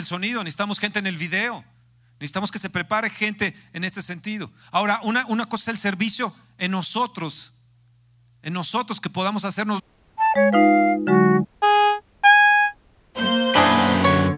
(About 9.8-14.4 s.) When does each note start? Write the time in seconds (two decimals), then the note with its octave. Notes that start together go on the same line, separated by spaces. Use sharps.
10.19 A5
10.35 G#3 C#5
10.53 D#4 F4 B4 F5
11.07 D3 F#3 G#3 F#4
11.63 G#4
12.24 G#5
13.16 A#3 C5 G6
13.55 F#2 D4 E4 G#4 B4
14.04 D3 C#5